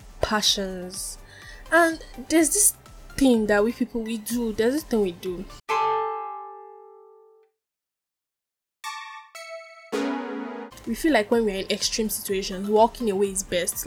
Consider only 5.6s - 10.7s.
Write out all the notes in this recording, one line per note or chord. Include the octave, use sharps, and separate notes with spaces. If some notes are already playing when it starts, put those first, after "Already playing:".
G4 A4 G#5 C6
A5 C#6 D6 A#6
E5 C#7
A3 B3 C#4 G#4 A#4 B4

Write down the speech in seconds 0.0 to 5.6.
passions. And there's this thing that we people we do there's this thing we do.